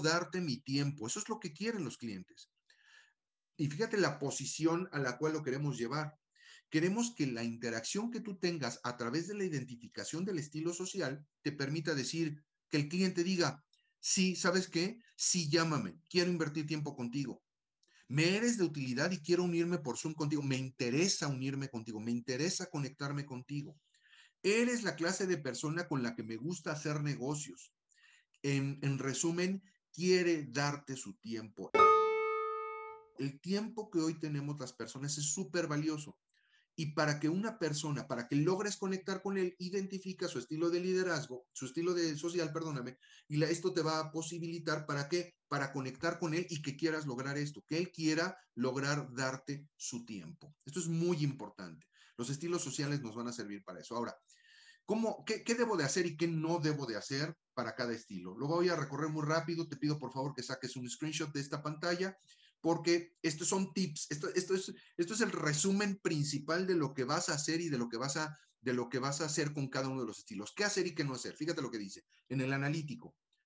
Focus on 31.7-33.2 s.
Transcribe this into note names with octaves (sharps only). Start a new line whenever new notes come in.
A4 D#6